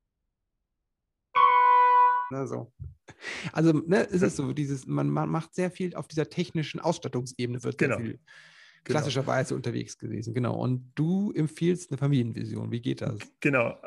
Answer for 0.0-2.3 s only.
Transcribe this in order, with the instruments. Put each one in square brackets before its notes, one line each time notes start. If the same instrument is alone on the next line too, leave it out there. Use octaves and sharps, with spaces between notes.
[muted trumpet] B4 [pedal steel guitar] C6 C#6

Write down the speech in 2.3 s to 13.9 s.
Ne? So. Also ne, es ist so, dieses, man, man macht sehr viel auf dieser technischen Ausstattungsebene, wird genau. sehr viel Genau. klassischerweise unterwegs gewesen. Genau. Und du empfiehlst eine Familienvision. Wie geht das? Genau.